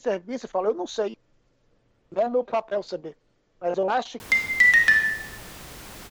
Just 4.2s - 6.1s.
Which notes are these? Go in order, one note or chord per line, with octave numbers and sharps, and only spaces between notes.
C7
B6
A#6
A6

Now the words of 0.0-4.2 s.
serve isso, eu falo, eu não sei. Não é meu papel saber. Mas eu acho